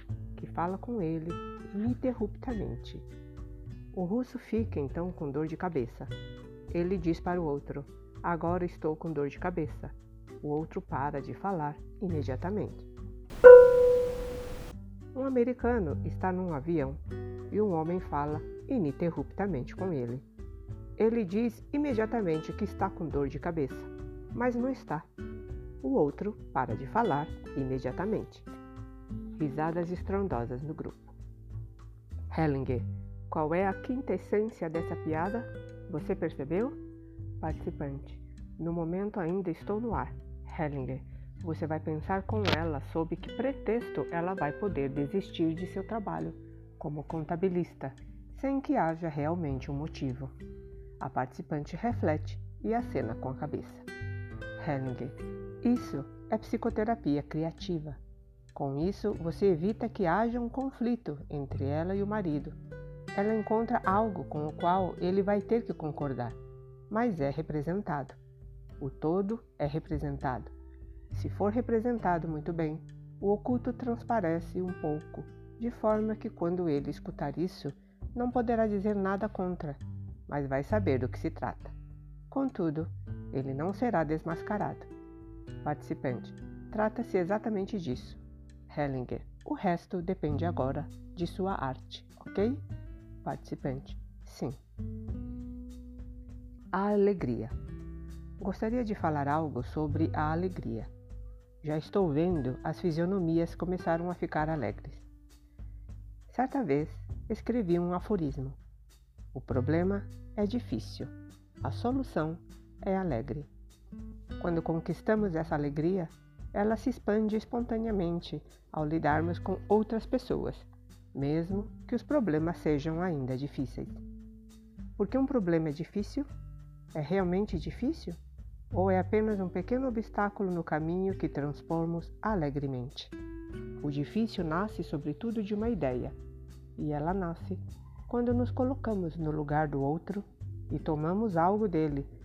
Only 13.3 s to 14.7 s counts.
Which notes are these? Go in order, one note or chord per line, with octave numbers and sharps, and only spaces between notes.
B4 C5 B5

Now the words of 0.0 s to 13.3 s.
que fala com ele ininterruptamente. O russo fica então com dor de cabeça. Ele diz para o outro: Agora estou com dor de cabeça. O outro para de falar imediatamente.